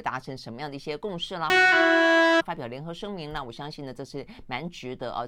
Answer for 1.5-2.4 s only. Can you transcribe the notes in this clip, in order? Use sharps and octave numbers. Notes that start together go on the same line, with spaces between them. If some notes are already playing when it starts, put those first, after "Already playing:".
Already playing: F#4
E4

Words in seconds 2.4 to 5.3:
发表联合声明啦？我相信呢，这是蛮值得啊。